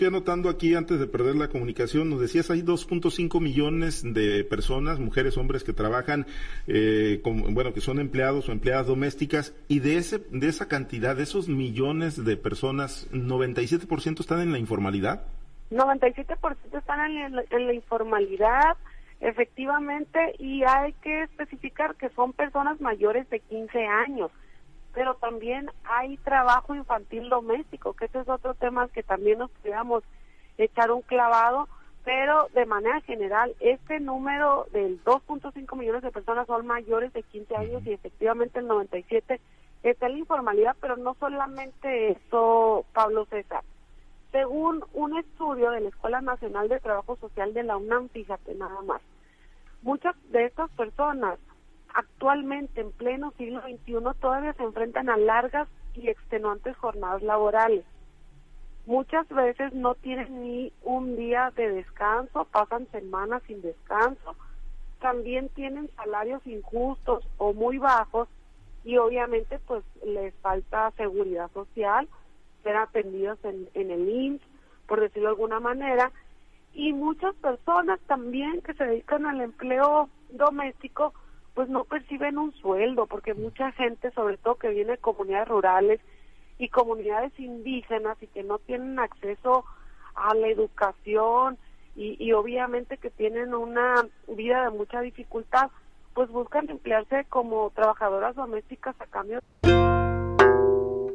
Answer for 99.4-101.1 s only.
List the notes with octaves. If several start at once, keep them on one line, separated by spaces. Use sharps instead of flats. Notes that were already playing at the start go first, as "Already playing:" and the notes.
F#1 A#3 F4 C5
B2 G4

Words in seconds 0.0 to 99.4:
fui anotando aquí antes de perder la comunicación, nos decías hay 2.5 millones de personas, mujeres, hombres que trabajan, eh, bueno, que son empleados o empleadas domésticas, y de, ese, de esa cantidad, de esos millones de personas, 97% están en la informalidad. 97% están en, en la informalidad, efectivamente, y hay que especificar que son personas mayores de 15 años, pero también hay trabajo infantil doméstico, que ese es otro tema que también nos podríamos echar un clavado, pero de manera general, este número del 2.5 millones de personas son mayores de 15 años y efectivamente el 97 está en la informalidad, pero no solamente eso, Pablo César. Según un estudio de la Escuela Nacional de Trabajo Social de la UNAM, fíjate nada más, muchas de estas personas actualmente en pleno siglo XXI todavía se enfrentan a largas y extenuantes jornadas laborales. Muchas veces no tienen ni un día de descanso, pasan semanas sin descanso, también tienen salarios injustos o muy bajos y obviamente pues les falta seguridad social ser atendidos en, el IMSS, por decirlo de alguna manera, y muchas personas también que se dedican al empleo doméstico, pues no perciben un sueldo, porque mucha gente, sobre todo que viene de comunidades rurales y comunidades indígenas y que no tienen acceso a la educación y, y obviamente que tienen una vida de mucha dificultad, pues buscan emplearse como trabajadoras domésticas a cambio